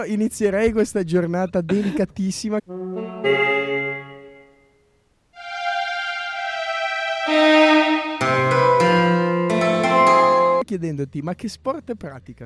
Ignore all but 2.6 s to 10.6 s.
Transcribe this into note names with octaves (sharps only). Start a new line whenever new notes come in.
F#3
F#3 A3
C#3 G#4
F5 G5
E5 G5
D#4
C3
B4
F3
A3
A4
C4
G#4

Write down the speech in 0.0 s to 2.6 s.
inizierei questa giornata delicatissima